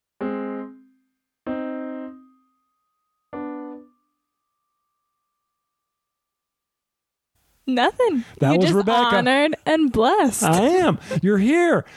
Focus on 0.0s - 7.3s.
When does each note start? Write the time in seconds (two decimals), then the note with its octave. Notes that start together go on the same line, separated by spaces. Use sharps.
0.21 G#3 C4
1.46 C4 D#4
3.33 B3 D4